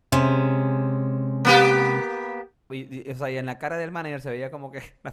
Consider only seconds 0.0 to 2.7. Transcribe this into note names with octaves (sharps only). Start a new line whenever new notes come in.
C3 G#3 C#4
A#3 B3 G4